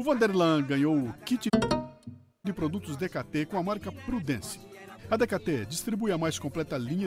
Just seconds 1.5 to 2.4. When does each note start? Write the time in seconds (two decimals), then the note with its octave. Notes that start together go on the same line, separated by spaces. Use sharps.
1.53 A3
1.62 A#4
1.71 D#4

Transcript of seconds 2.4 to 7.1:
de produtos DKT com a marca Prudence. A DKT distribui a mais completa linha